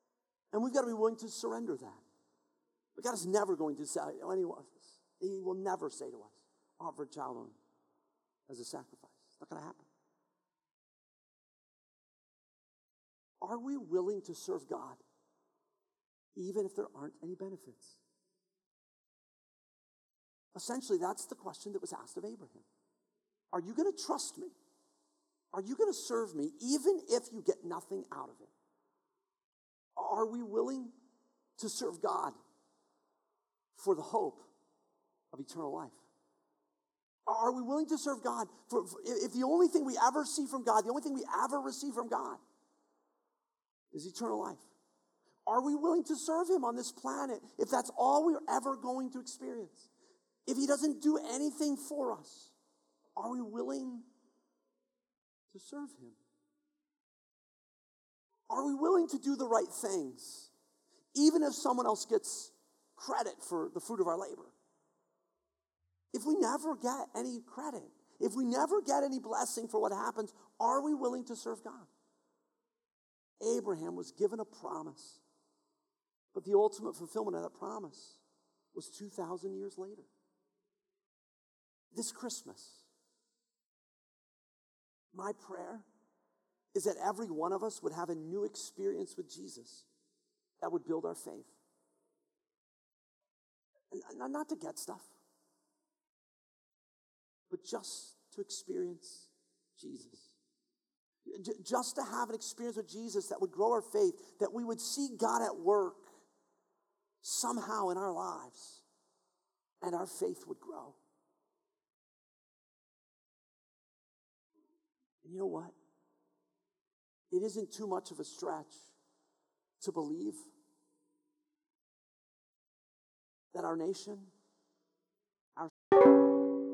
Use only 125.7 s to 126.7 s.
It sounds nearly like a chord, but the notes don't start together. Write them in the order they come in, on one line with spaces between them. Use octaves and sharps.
G4 C#5 B4 C#4